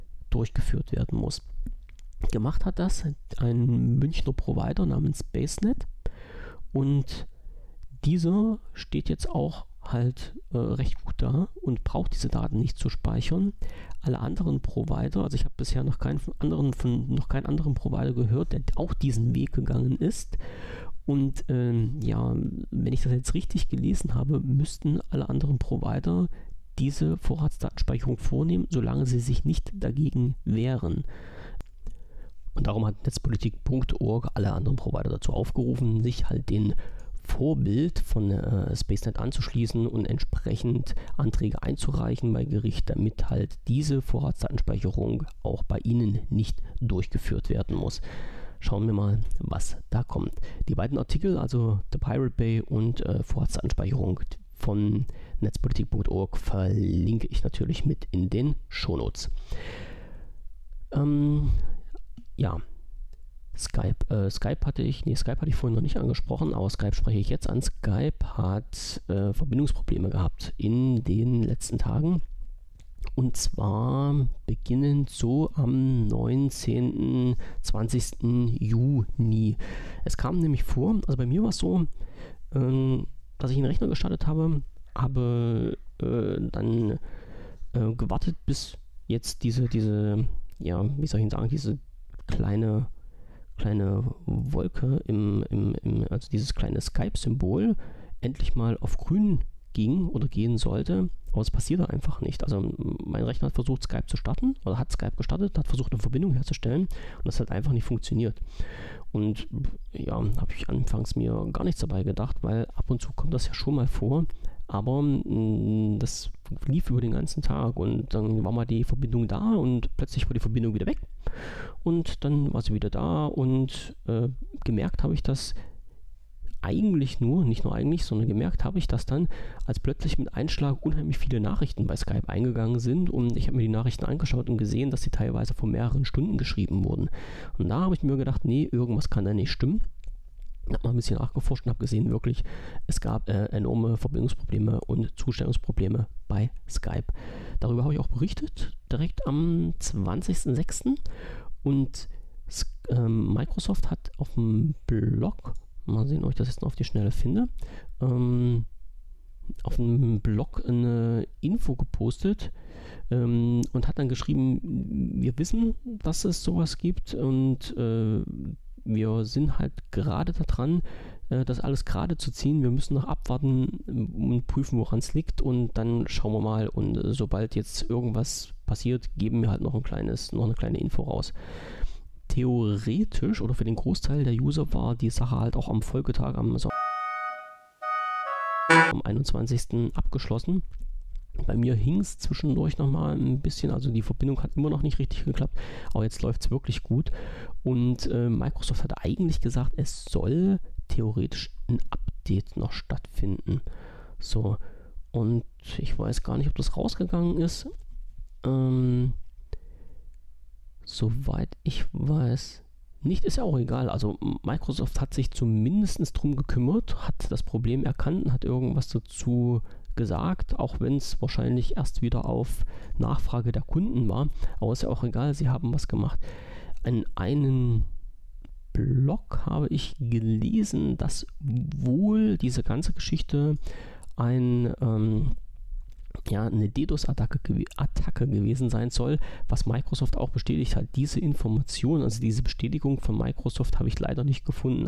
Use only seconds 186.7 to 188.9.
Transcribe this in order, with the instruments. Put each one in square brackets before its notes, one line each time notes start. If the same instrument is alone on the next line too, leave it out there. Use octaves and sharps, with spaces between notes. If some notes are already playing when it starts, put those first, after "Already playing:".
Already playing: [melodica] D#5 F#5
D#5 F#5
C#5 E5
[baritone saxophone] E3